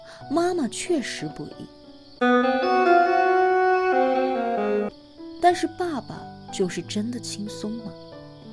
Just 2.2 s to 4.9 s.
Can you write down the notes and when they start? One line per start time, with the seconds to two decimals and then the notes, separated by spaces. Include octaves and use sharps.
2.21 B3
2.43 C4
2.63 F#4
2.85 F4
3.06 F#4
3.93 C4
4.15 C4
4.36 A#3
4.57 G#3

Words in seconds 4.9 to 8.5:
但是爸爸就是真的轻松吗？